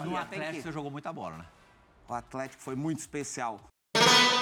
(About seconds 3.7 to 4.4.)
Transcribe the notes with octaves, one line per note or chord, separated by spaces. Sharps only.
A3
A#3
B3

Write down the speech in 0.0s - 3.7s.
No tem Atlético que- você jogou muita bola, né? o Atlético foi muito especial.